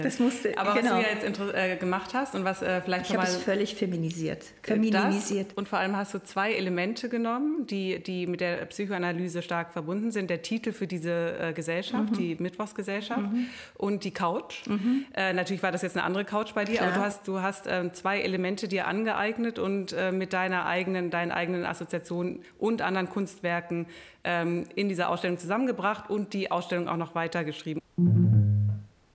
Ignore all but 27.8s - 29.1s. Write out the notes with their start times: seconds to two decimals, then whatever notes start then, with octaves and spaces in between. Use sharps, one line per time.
27.98 F3
28.07 A2
28.16 F3
28.24 A2
28.33 G#2